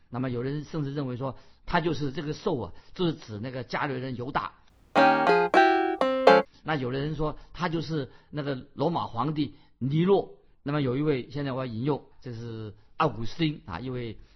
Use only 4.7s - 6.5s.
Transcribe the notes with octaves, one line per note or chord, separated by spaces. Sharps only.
D#3 A#3 C#4 G4
F3 G#4
E4 F#4 G4
C4
F3 G#3 C#4 A4 C5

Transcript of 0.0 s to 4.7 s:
那么有人甚至认为说他就是这个兽啊，就是指那个加略人犹大。